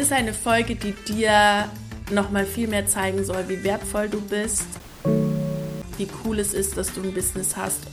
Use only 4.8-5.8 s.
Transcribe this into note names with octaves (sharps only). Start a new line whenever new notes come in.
D#3 F#3 A3 C#5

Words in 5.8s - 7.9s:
wie cool es ist, dass du ein Business hast